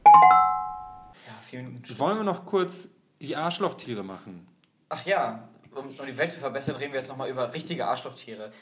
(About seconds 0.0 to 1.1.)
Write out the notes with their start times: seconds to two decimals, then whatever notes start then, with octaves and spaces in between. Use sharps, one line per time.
0.06 G#5
0.14 C6
0.22 F#5
0.31 E6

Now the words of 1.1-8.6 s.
Ja, vier Minuten. Wollen wir noch kurz die Arschlochtiere machen? Ach ja, um, um die Welt zu verbessern, reden wir jetzt nochmal über richtige Arschlochtiere.